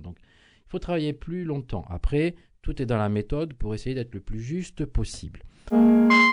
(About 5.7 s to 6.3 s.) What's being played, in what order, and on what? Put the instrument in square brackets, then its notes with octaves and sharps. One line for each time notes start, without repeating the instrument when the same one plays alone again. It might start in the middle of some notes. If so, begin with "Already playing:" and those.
Already playing: [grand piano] G#3 A#3
[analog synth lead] C6